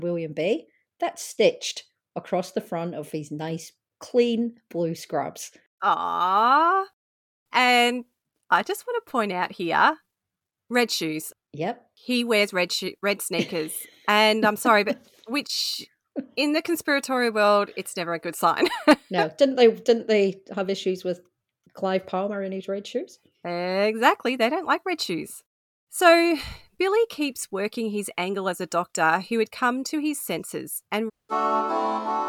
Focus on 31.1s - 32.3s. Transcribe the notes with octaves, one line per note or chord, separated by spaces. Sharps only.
A3 D4 F#4 A4
A3 C4 E4
D4 F#4 A4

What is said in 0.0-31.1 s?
William Bay, that's stitched across the front of his nice, clean blue scrubs. Ah, And I just want to point out here red shoes. Yep. He wears red sho- red sneakers. and I'm sorry, but which in the conspiratorial world, it's never a good sign. no, didn't they? Didn't they have issues with Clive Palmer in his red shoes? Exactly. They don't like red shoes. So Billy keeps working his angle as a doctor who had come to his senses and